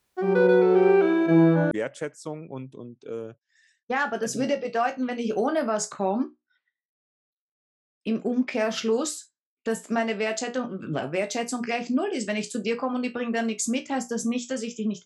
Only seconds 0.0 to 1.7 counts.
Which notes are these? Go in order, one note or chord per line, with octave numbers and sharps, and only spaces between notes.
F#4
F#3 G4
B4
B4
A4
G4
E4
E3 E4
D4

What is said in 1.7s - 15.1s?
Wertschätzung und, und äh, Ja, aber das Also- würde bedeuten, wenn ich ohne was komme, im Umkehrschluss, dass meine Wertschätzung, Wertschätzung gleich null ist. Wenn ich zu dir komme und ich bringe dann nichts mit, heißt das nicht, dass ich dich nicht